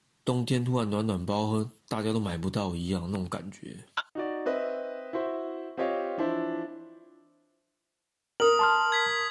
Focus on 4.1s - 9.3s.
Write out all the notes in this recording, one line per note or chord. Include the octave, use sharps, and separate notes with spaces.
D#4 F#4 D5
C4 B4 D#5 E5
E4 F#4 C5 E5
C4 F4 G4 C#5 D#5 F5
E3 F3 D4 E4 C5
A#4 D#6 F#7
A5 C6 F6
G#6 B6